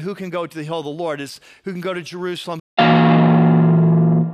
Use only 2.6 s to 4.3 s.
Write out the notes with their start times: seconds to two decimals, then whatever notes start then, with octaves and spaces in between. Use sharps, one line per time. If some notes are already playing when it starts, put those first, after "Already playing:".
2.79 A#2 E3 A#3 F#4 F5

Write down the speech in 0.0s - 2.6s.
Who can go to the hill of the Lord? Who can go to Jerusalem?